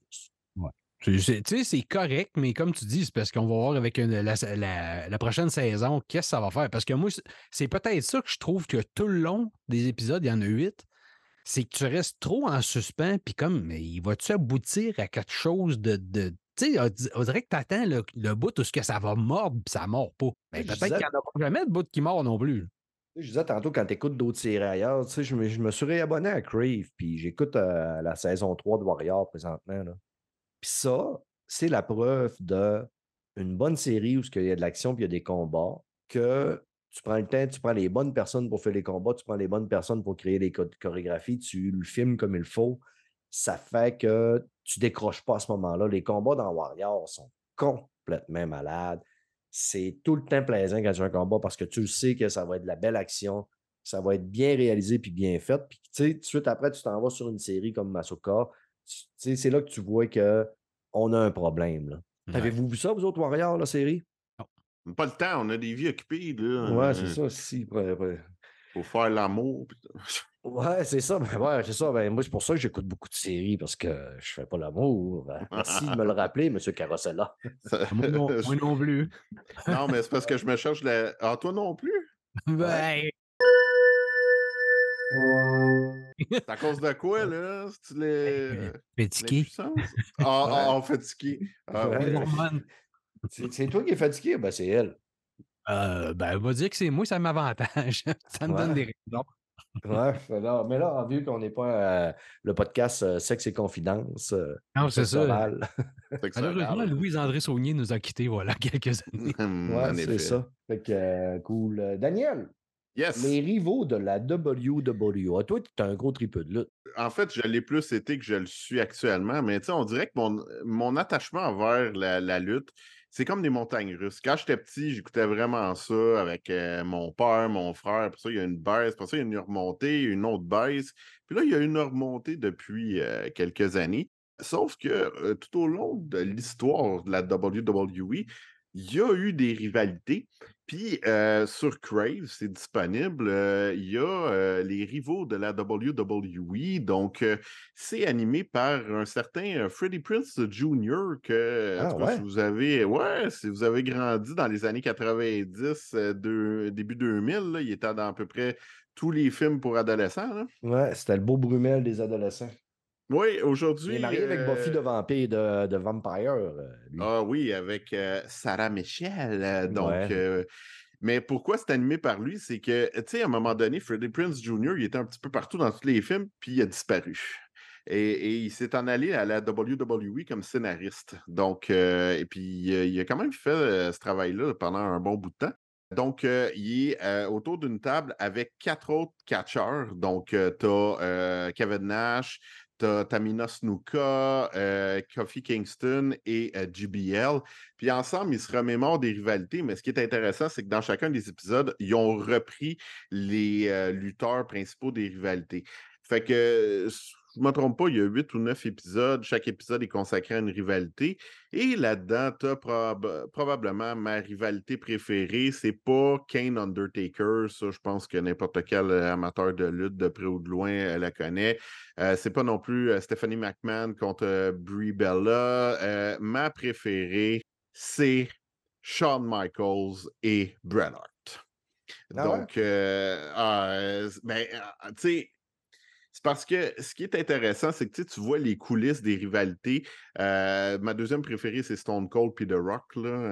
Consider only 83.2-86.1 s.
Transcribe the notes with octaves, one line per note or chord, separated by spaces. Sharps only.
B4 F#6 A6
C3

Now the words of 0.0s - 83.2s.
10. C'est- c'est- Tu sais, c'est correct, mais comme tu dis, c'est parce qu'on va voir avec une- la, la- la prochaine saison qu'est-ce que ça va faire? Parce que moi, c'est- peut-être ça que je trouve que tout le long des épisodes, il y en a huit, c'est que tu restes trop en suspens, puis comme, mais il va-tu aboutir à quelque chose de. de tu sais, on, di- on dirait que tu attends le, le bout où ce que ça va mordre, puis ça mord pas. Mais peut-être qu'il n'y en aura jamais de bout qui mord non plus. Je disais tantôt, quand tu écoutes d'autres séries ailleurs, tu sais, je, me, je me suis réabonné à Crave, puis j'écoute euh, la saison 3 de Warrior présentement. Là. Puis ça, c'est la preuve de une bonne série où il y a de l'action puis il y a des combats, que tu prends le temps, tu prends les bonnes personnes pour faire les combats, tu prends les bonnes personnes pour créer les cho- chorégraphies, tu le filmes comme il faut. Ça fait que tu décroches pas à ce moment-là. Les combats dans Warrior sont complètement malades c'est tout le temps plaisant quand tu as un combat parce que tu le sais que ça va être de la belle action, ça va être bien réalisé puis bien fait. Puis, tu sais, tout de suite après, tu t'en vas sur une série comme Masoka. C'est là que tu vois que on a un problème. là. Avez-vous vu ça, vous autres Warriors, la série? Pas le temps, on a des vies occupées. Là. Ouais, Euh, c'est ça. Si, ouais, ouais. Faut faire l'amour. Ouais, c'est ça. Ben, ouais, c'est ça. Ben, moi, c'est pour ça que j'écoute beaucoup de séries parce que je fais pas l'amour. hein. Merci de me le rappeler, M. Carrossella. Moi non, moi non plus. non, mais c'est parce que je me cherche la. Ah, toi non plus? Ben,